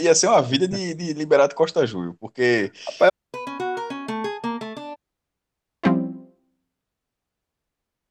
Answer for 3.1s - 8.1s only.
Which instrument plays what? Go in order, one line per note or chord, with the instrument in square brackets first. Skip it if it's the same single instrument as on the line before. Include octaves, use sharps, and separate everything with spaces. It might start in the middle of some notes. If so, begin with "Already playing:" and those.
[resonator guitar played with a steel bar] B4
C#4
F#4
A#4
C#4
A3
G#4
A#3
A3
D4
[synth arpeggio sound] F3 G3 C4 C#4 E4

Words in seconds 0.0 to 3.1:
ia ser uma vida de, de Liberato Costa Júnior, porque. Rapaz,